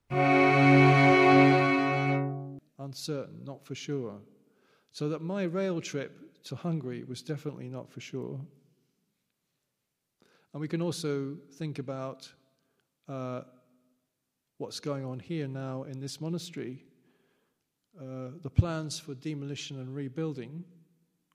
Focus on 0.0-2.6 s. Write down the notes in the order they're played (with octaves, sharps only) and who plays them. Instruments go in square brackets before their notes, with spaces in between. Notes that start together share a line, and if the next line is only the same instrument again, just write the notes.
[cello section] C#3 F#4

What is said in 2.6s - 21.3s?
uncertain, not for sure. So that my rail trip to Hungary was definitely not for sure. And we can also think about uh, what's going on here now in this monastery, uh, the plans for demolition and rebuilding.